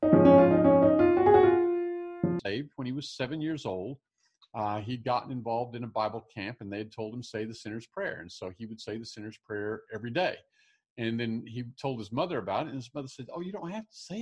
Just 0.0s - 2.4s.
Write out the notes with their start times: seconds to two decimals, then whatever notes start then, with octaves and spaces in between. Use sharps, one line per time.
0.03 D#4
0.12 G#2 F3 C#4
0.25 C#4
0.38 F4
0.51 D#4
0.64 C#4
0.82 D#4
0.99 F4
1.17 F#4
1.26 G#4
1.34 F#4
1.43 F4
2.23 F3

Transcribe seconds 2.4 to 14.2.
saved when he was seven years old uh, he'd gotten involved in a Bible camp and they had told him say the sinner's prayer. And so he would say the sinner's prayer every day. And then he told his mother about it, and his mother said, "Oh, you don't have to say